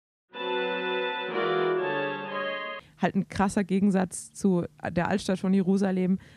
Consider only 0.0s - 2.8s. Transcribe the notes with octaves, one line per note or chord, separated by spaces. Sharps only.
F#3 C4 B4 A5
E3 G#3 F4 F#4 A#4 D5
D3 G3 G#4 C5 C#5 A5
C#5 D#5 C6